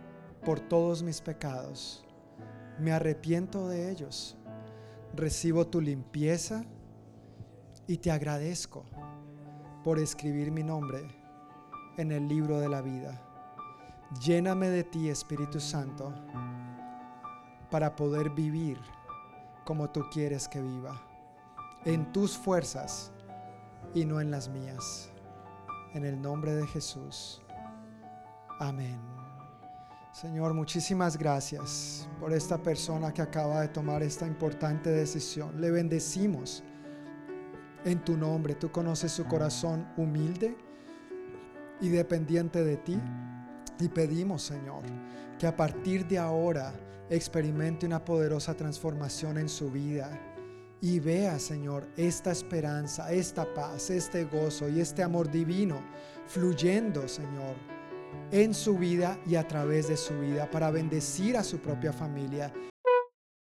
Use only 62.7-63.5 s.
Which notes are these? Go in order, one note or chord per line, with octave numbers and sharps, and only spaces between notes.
B4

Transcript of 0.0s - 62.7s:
por todos mis pecados. Me arrepiento de ellos. Recibo tu limpieza y te agradezco por escribir mi nombre en el libro de la vida. Lléname de ti, Espíritu Santo, para poder vivir como tú quieres que viva, en tus fuerzas y no en las mías. En el nombre de Jesús. Amén. Señor, muchísimas gracias por esta persona que acaba de tomar esta importante decisión. Le bendecimos en tu nombre. Tú conoces su corazón humilde y dependiente de ti. Y pedimos, Señor, que a partir de ahora experimente una poderosa transformación en su vida y vea, Señor, esta esperanza, esta paz, este gozo y este amor divino fluyendo, Señor, en su vida y a través de su vida para bendecir a su propia familia